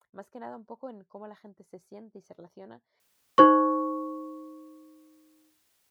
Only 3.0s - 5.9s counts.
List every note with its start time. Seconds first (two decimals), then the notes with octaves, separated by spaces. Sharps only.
3.38 D#4 C5 C#6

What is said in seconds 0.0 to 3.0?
más que nada un poco en cómo la gente se siente y se relaciona